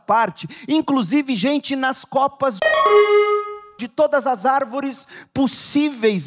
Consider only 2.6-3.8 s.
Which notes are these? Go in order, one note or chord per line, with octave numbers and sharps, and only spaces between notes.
D#5
C#6
G#4